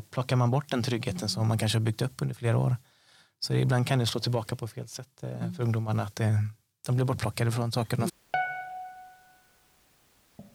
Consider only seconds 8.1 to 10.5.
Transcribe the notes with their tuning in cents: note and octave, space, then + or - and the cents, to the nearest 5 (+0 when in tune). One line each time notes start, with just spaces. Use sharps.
F#5 +0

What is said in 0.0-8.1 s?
plockar man bort den tryggheten som man kanske har byggt upp under flera år. Så ibland kan det slå tillbaka på fel sätt eh, för ungdomarna att det, de blir bortplockade från saker de mm.